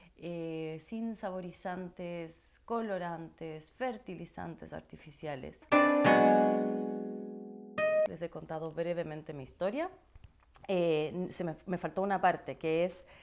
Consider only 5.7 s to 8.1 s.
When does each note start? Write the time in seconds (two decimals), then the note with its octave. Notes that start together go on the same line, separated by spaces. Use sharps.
5.72 C4 D4 B4 D5 A5
6.04 F#3 G#3 B3 F#4
7.78 D#5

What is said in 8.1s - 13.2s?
Les he contado brevemente mi historia. Eh, se me, faltó una parte que es